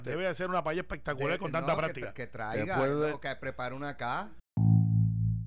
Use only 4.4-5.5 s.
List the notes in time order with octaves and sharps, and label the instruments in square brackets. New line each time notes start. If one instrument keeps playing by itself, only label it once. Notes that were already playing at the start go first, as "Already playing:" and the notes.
[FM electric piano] A1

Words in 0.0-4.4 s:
Debe de ser una paella espectacular de- con tanta práctica. Que, traiga, ¿no? que prepare una acá.